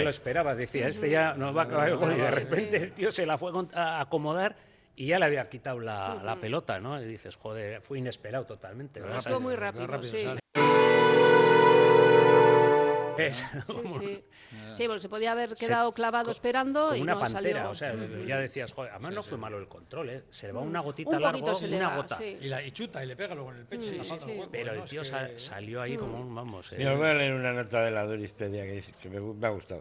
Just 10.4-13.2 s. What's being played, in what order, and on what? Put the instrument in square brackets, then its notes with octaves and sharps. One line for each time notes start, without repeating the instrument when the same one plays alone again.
[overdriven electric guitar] B2 E3 [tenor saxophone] D3 [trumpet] A#4 [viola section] B4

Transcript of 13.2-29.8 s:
Sí, como- sí. Sí, porque se podía haber Se- quedado clavado esperando como y una no pantera, salió. o sea, ya decías, joder, además no fue malo el control, ¿eh? se le va una gotita Un largo, se le una va, gota. sí. Y, la, y chuta y le pega luego en el pecho. Sí, y la cuerpo, Pero el tío que- salió ahí como un, vamos... eh, Mira, voy a leer una nota de la Dorispedia que, dice, que me, me ha gustado.